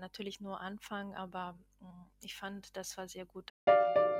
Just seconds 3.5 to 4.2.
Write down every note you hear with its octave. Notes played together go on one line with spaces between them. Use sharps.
D5 F5
D5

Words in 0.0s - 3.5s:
natürlich nur Anfang, aber mh, hm, ich fand, das war sehr gut